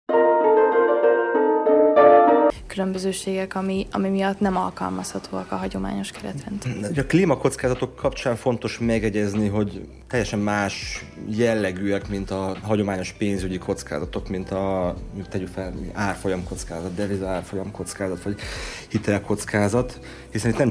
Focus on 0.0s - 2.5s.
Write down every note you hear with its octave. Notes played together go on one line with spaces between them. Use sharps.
F4 A#4 D#5
D#4 A4
C5
F4 A#4 C5
D5
F4 A#4 C5
D#4 A4
D4 A4 D#5
D4 F4 A4 D5
D#4 A#4 D5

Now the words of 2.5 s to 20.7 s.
különbözőségek, ami, ami miatt nem alkalmazhatóak a hagyományos keretrendszerek. A klímakockázatok kapcsán fontos megegyezni, hogy teljesen más jellegűek, mint a hagyományos pénzügyi kockázatok, mint a, tegyük fel, árfolyam kockázat, deviza árfolyam kockázat, vagy hitelkockázat, hiszen itt nem